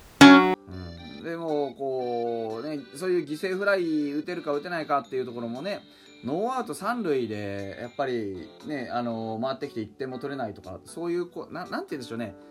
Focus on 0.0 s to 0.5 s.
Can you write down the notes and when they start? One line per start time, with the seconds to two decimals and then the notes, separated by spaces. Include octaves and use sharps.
0.21 F#3 C#4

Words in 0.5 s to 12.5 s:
うん、でもこうねそういう犠牲フライ打てるか打てないかっていうところもね ノーアウト三塁でやっぱりねあの回ってきて1点も取れないとかそういうこななんて言うんでしょうね。